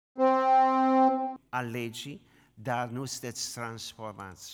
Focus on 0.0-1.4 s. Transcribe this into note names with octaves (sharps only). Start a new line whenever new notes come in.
C4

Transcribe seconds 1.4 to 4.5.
al legii, dar nu sunteți transformați.